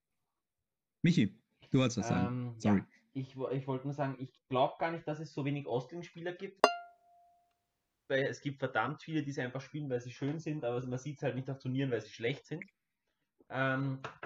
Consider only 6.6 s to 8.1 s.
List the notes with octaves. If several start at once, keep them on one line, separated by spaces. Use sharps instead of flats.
F5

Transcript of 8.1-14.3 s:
weil es gibt verdammt viele, die sie einfach spielen, weil sie schön sind, aber man sieht es halt nicht auf Turnieren, weil sie schlecht sind. Ähm,